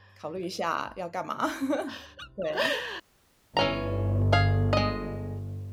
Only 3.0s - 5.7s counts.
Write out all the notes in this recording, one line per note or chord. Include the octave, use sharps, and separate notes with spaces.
G1 E3 C#4 A#5
G#4 F5
G#3 D#5